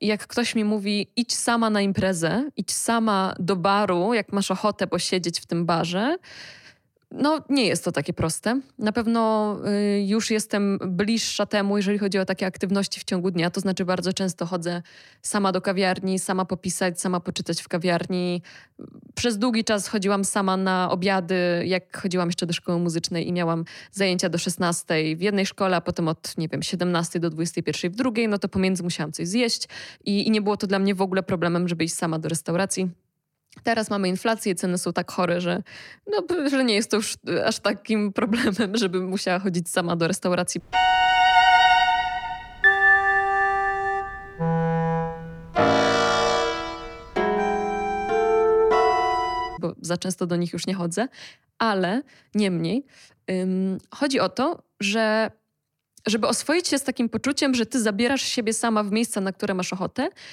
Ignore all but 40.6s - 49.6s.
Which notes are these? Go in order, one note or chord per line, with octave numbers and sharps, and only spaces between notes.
F#5 A#5
G4 A6
E3
A1 E4 F#4 A#4 D5 E5 F5
F#3 G#3 E4
G5
F4 A4
F4 F#4 E5 B5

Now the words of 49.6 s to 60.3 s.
bo za często do nich już nie chodzę. Ale niemniej ym, chodzi o to, że żeby oswoić się z takim poczuciem, że ty zabierasz siebie sama w miejsca, na które masz ochotę